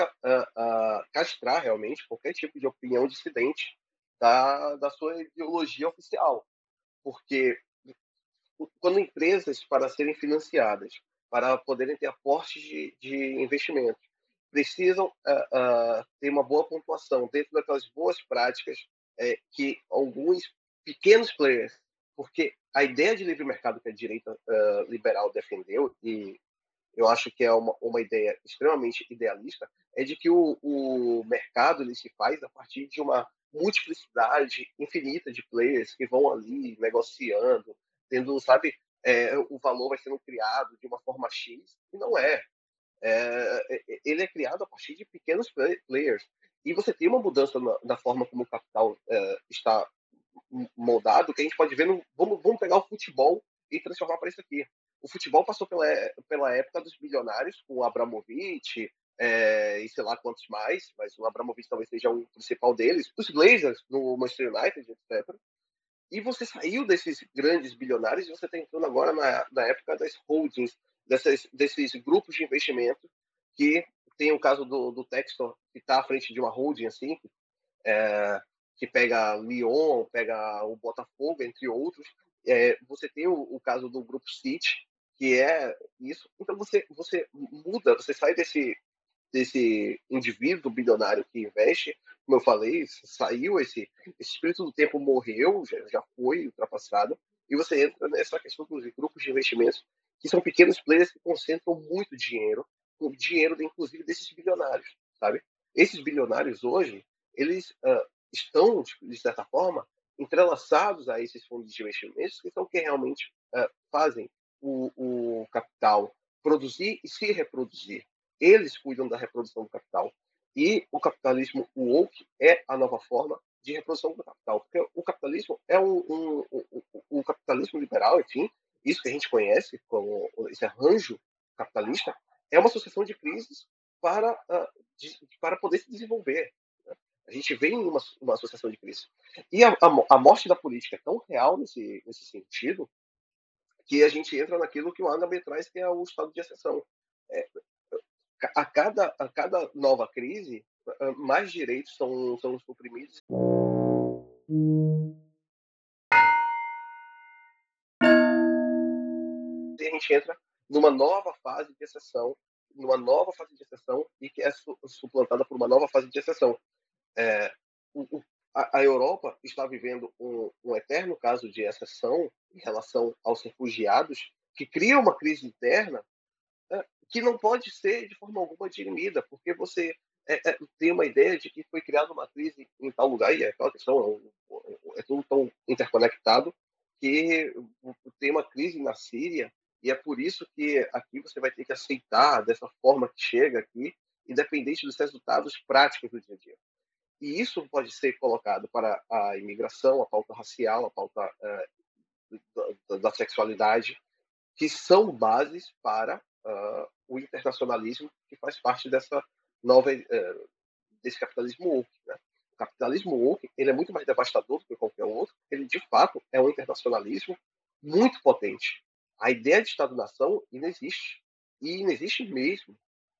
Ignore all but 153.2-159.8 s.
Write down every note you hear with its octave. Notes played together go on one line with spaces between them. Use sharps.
B1
D#3
A#5 F#6 C7 D#7
B3 E4 D#5 G#6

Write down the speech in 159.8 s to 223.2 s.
e a gente entra numa nova fase de exceção, numa nova fase de exceção e que é suplantada por uma nova fase de exceção. É, o, a, a, Europa está vivendo um, um eterno caso de exceção em relação aos refugiados, que cria uma crise interna é, que não pode ser de forma alguma dirimida, porque você é, é, tem uma ideia de que foi criada uma crise em tal lugar, e é aquela questão, é, é tudo tão interconectado, que tem uma crise na Síria, e é por isso que aqui você vai ter que aceitar dessa forma que chega aqui, independente dos resultados práticos do dia a dia. E isso pode ser colocado para a imigração, a pauta racial, a pauta uh, da, sexualidade, que são bases para uh, o internacionalismo que faz parte dessa nova uh, desse capitalismo woke. Né? O capitalismo woke ele é muito mais devastador do que qualquer outro. Ele de fato é um internacionalismo muito potente. A ideia de Estado-nação inexiste e inexiste mesmo.